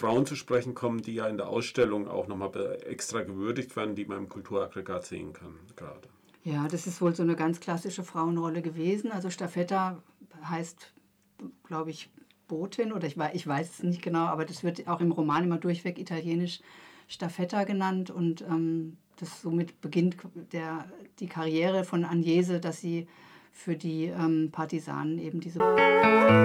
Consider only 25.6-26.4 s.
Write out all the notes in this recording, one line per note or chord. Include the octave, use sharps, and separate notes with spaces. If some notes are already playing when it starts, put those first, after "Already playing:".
Already playing: F#3 A4
C#4
A3
C#5
A2 B4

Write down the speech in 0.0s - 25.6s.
Frauen zu sprechen kommen, die ja in der Ausstellung auch nochmal extra gewürdigt werden, die man im Kulturaggregat sehen kann gerade. Ja, das ist wohl so eine ganz klassische Frauenrolle gewesen. Also Staffetta heißt, glaube ich, Botin oder ich weiß, ich weiß es nicht genau, aber das wird auch im Roman immer durchweg italienisch Staffetta genannt und ähm, das somit beginnt der, die Karriere von Agnese, dass sie für die ähm, Partisanen eben diese